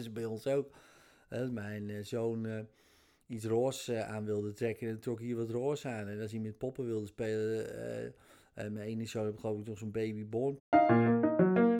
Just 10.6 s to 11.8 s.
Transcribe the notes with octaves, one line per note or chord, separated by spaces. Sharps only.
D#4 F5
A#2
A#3
D#4
F#3
A#3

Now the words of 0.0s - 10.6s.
ze bij ons ook. Uh, mijn uh, zoon uh, iets roze aan wilde trekken, en trok hier wat roze aan. En als hij met poppen wilde spelen, mijn ene zoon heb geloof ik nog zo'n babyborn